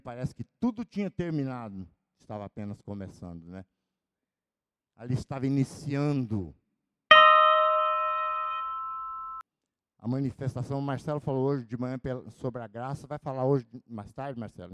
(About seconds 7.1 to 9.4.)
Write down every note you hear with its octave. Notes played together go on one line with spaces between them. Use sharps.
D#5 C6 E6 F7